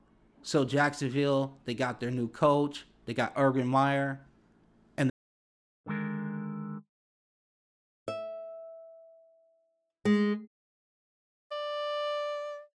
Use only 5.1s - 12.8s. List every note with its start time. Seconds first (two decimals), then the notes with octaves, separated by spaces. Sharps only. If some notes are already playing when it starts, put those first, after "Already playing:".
5.86 D3 D#3 F3 G#3 A#4
8.08 E5
10.05 G#3
11.52 D5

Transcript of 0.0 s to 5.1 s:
So Jacksonville, they got their new coach. They got Urban Meyer and